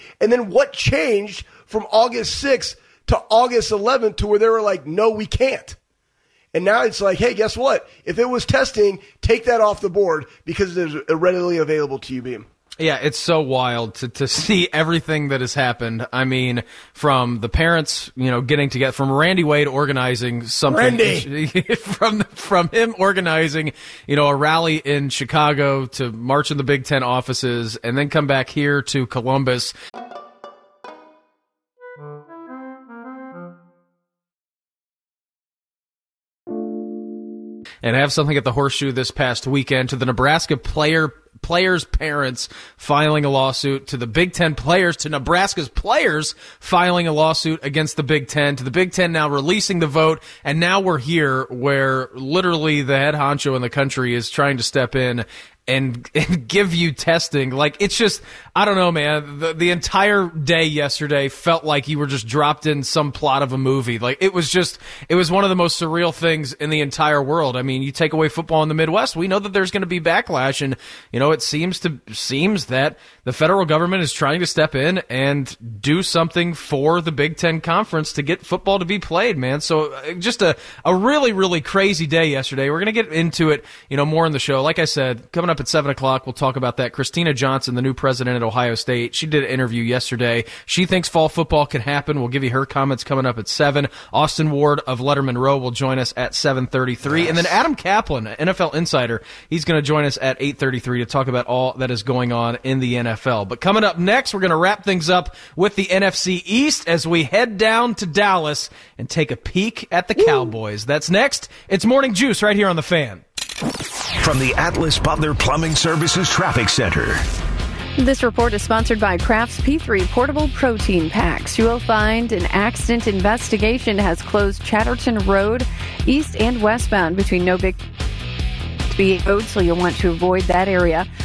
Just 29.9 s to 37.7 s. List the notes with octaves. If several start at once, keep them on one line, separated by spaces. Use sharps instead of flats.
A#3 B3 F#4
D5 F5
D5
D#4 B4
B4
D3
E4
C4
A#3
C4
F3
A3 D4 F4